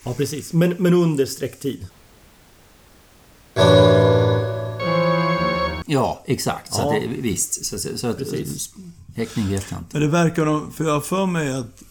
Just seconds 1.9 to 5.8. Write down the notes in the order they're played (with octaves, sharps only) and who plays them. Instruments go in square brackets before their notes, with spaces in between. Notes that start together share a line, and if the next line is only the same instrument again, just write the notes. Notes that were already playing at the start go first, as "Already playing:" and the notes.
[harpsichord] A1 F#2 E3 F#3 D4
[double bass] E3 F3 [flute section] C5 [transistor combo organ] C#5
[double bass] D#2